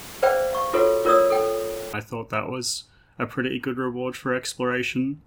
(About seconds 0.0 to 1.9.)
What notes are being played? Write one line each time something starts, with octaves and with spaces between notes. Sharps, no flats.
G#4 B4 C5 D5 F5 G5
F5 C#6
F4 F#4 G#4 A4 B4 C#5
F4 A#4 C#5 D5 D#6 E6
A4 G5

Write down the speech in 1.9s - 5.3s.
I thought that was a pretty good reward for exploration.